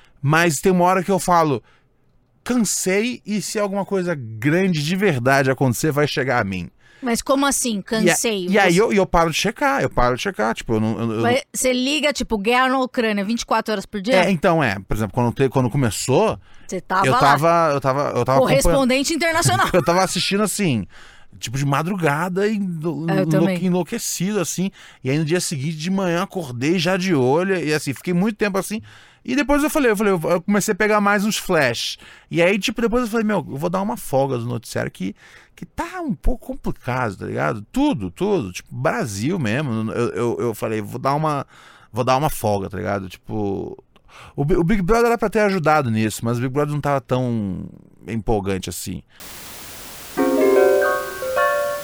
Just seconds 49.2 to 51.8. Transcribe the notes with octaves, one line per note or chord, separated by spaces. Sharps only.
C4 C#4 F4 G#4 C5
G4 A4 C5 D#5
F#4 C5 D5 D#5 F#5
C#6 D#6 F#6 G6
C5
D5 F5 C#6 F6 A6